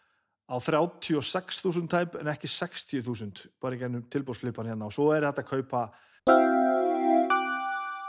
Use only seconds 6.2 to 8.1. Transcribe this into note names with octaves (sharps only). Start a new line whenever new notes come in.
C4 E4 F#4 E5 F5 G5
G5 D6 F#6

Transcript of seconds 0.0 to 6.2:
á 36.000 tæp en ekki 60.000 bara í gennum tilbúrsflipan hérna. Og svo er þetta að kaupa